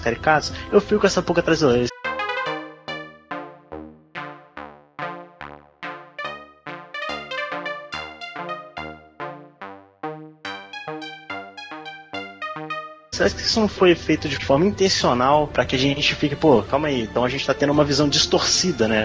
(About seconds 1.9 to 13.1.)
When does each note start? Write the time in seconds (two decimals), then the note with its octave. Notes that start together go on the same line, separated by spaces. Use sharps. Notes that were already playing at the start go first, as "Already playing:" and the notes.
Already playing: B4
2.04 D#2 C5
2.19 G#4
2.29 B4
2.37 C5
2.46 D#3 D5
2.88 D#2 D5
3.31 D3 F3
3.72 D#2
4.15 D3 F3
4.57 D2
4.99 D3 F3
5.40 D2
5.83 D3 F3
6.19 D5
6.24 D2 D#5
6.66 D3 F3
6.94 D5
7.02 D#5
7.09 D2 F5
7.31 C5
7.38 D5
7.52 D3 F3
7.66 D5
7.92 D#2 F5
8.21 F5
8.36 D3 F3
8.49 D#5
8.77 D#2 F5
9.20 D3 F3
9.61 G2
10.03 D#3
10.45 G2 G5
10.73 G#5
10.87 D#3
11.02 G5
11.30 G2 F5
11.57 G#5
11.71 D#3
11.85 G5
12.13 G2 F5
12.42 D#5
12.56 D#3
12.70 D#5